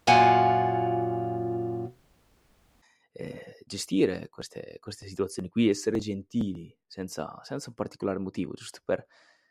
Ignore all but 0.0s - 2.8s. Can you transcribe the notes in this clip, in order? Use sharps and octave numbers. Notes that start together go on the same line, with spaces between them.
F#2 A#2 F4 F5 F#5 G#5